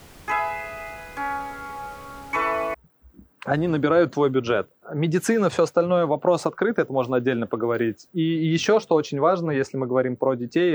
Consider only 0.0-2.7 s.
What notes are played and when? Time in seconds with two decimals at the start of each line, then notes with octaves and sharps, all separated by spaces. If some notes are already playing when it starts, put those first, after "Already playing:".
0.28 G#4 B4 E5
1.17 C#4
2.33 E3 A4 B4 C#6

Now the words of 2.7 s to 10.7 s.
они набирают твой бюджет. Медицина, все остальное, вопрос открытый, это можно отдельно поговорить. И еще, что очень важно, если мы говорим про детей,